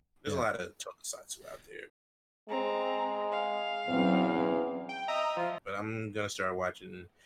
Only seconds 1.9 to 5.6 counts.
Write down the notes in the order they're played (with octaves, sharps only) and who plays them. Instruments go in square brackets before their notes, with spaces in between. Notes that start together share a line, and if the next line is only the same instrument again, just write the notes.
[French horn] G#3 [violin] C4 A#5
[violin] F5
[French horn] E2 [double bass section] F#3 C4 C#4
[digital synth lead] G5
[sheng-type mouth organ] D#5 E5 D#6 [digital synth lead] A#5
[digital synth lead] F3 [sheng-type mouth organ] F4